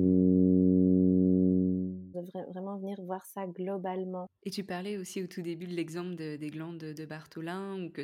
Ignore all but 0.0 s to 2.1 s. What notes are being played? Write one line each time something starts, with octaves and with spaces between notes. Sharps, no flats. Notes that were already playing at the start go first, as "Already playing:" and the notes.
Already playing: F#2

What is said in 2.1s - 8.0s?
de vraiment venir voir ça globalement. Et tu parlais aussi au tout début de l'exemple des glandes de, Bartholin, ou que